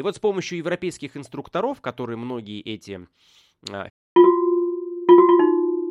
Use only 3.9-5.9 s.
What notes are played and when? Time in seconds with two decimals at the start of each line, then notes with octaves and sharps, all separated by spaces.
4.16 F4
4.24 F#4
5.09 F4
5.18 F#4
5.29 F4
5.39 D#4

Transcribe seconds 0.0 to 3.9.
вот с помощью европейских инструкторов, которые многие эти э,